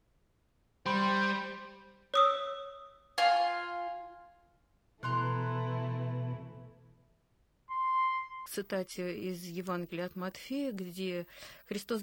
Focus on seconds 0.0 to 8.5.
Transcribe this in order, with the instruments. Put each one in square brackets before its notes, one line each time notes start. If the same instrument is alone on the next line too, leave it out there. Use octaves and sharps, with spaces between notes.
[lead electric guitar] G3 [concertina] C5 [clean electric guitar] B5
[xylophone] C#5 D#6 E6
[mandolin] F4 G#5
[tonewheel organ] B2 [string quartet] E3 A3 E4 [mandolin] A#5 C6 F#6
[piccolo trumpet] C6